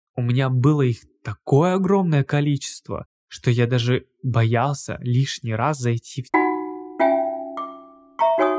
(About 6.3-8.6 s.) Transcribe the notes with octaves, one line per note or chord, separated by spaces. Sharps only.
D#4 F4 F#4 F#5 G#5 B5
C#4 F4 E5 G5 G#5
D6
E5 A#5 C#6
D#4 F#4 C#5 G#5 C#6 D#6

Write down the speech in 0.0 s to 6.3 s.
У меня было их такое огромное количество, что я даже боялся лишний раз зайти в